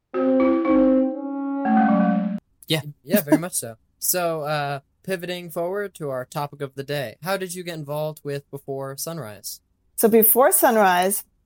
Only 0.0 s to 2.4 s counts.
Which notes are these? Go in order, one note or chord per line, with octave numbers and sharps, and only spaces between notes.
C4 F#4
E4
C4 D#4
C#4
A3
G#3
F#3
G#3